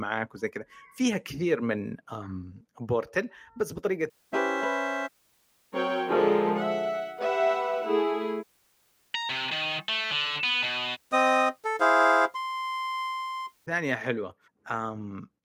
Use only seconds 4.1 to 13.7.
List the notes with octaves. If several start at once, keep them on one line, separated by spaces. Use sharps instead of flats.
C#4 E4 G4 B4 C5 E5
B4
F#3 C4 A#4 C#5 G5
D3 F3 G#3 G4 A4 A#4
E5 F#5
G4 B4 E5 F#5
A3 E4 G#4
A#5
C3
D#3
A3
D3
B3
B2
C4 D#5 D#6
A4
E4 G#4 C5 F5
C6